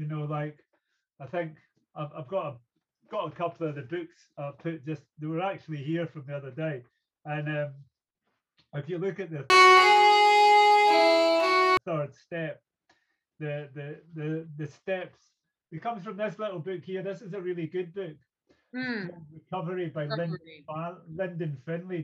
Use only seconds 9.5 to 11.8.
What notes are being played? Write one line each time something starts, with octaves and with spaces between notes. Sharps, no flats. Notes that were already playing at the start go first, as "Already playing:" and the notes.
Already playing: F#4
G#4
E4
F#4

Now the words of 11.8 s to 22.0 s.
third step, the the the the steps it comes from this little book here. This is a really good book. mm. Recovery by Recovery. Lyndon, Lyndon Finley,